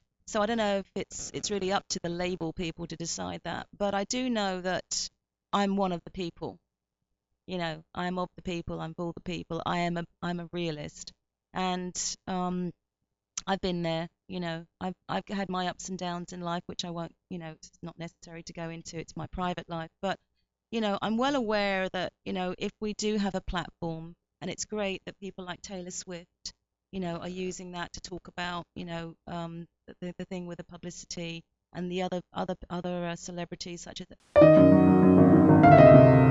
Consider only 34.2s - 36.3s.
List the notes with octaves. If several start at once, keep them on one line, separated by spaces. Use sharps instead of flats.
D5
D#3 D#5
F#2
F#3
F#3
F#2
G#1
D#3
G#1
D2 F5
E5
C3 D#5
E5
C3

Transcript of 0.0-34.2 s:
So I don't know if it's it's really up to the label people to decide that. But I do know that I'm one of the people. You know, I'm of the people. I'm for the people. I am a I'm a realist, and um, I've been there. You know, I've I've had my ups and downs in life, which I won't. You know, it's not necessary to go into. It's my private life, but you know, I'm well aware that you know if we do have a platform, and it's great that people like Taylor Swift, you know, are using that to talk about you know um, the the thing with the publicity and the other other other uh, celebrities such as